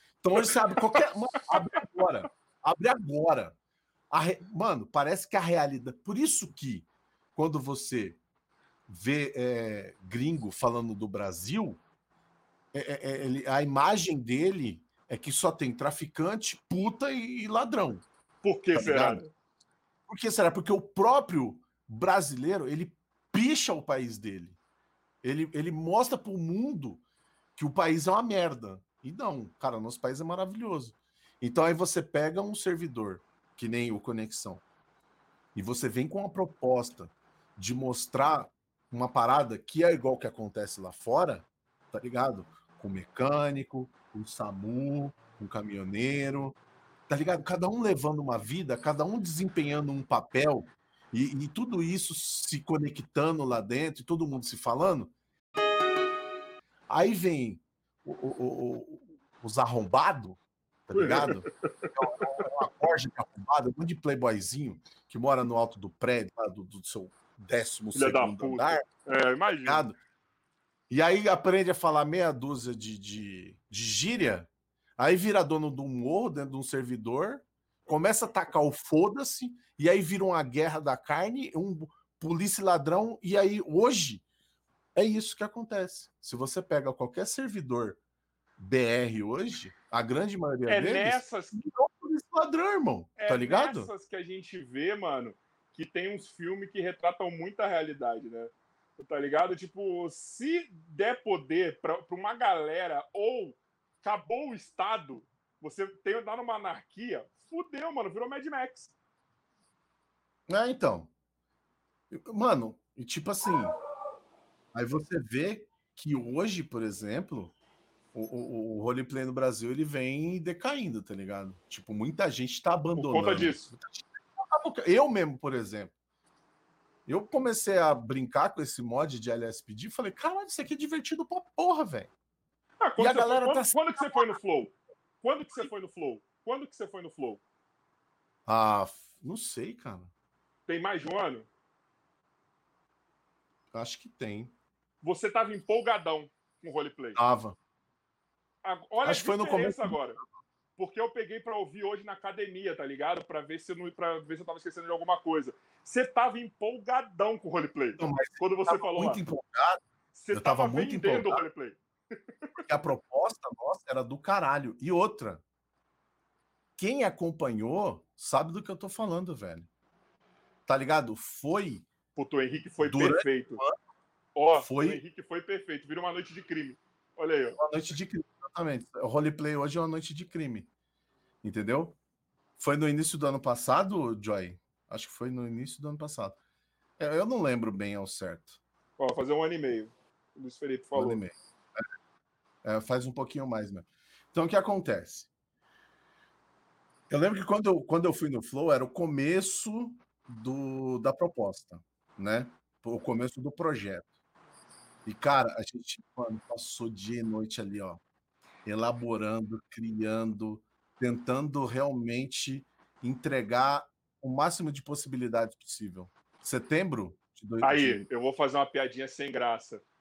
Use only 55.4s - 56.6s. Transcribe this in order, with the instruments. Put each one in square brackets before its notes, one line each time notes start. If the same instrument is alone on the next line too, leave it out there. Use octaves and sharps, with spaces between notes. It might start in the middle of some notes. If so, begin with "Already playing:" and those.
[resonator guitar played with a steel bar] G#4 [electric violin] D#5
[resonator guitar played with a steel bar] F#4
F#4